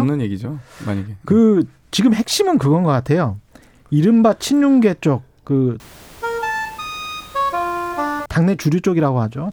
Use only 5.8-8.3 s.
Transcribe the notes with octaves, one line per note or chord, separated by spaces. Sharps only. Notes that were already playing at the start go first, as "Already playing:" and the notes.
A#4
A5
D#6
C#5
F4
D4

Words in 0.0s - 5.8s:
없는 얘기죠. 만약에 그 지금 핵심은 그건 것 같아요. 이른바 친윤계 쪽, 그